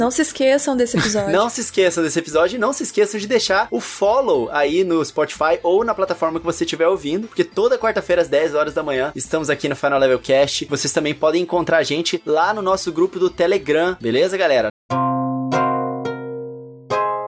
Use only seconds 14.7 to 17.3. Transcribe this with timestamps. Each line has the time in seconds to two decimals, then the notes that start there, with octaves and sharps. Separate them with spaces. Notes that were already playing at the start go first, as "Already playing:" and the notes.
14.90 C3 F4
15.52 E4 F#4 A#4 C5 D#5 F5
16.05 A#4
16.90 G#4 C5 D#5 E5 G#5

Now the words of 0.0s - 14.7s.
Não se esqueçam desse episódio. Não se esqueçam desse episódio e não se esqueçam de deixar o follow aí no Spotify ou na plataforma que você estiver ouvindo, porque toda quarta-feira às 10 horas da manhã estamos aqui no Final Level Cast. Vocês também podem encontrar a gente lá no nosso grupo do Telegram, beleza, galera?